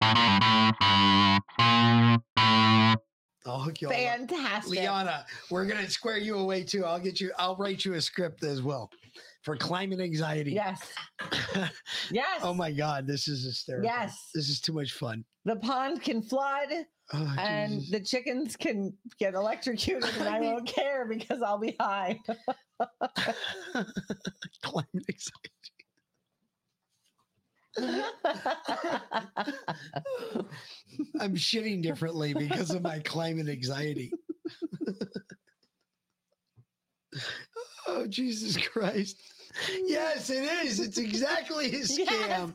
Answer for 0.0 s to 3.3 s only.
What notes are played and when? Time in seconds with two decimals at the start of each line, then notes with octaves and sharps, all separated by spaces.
0.02 A2
0.15 A#2
0.28 G2
0.41 A2
0.81 G2
1.59 A#2
2.37 A2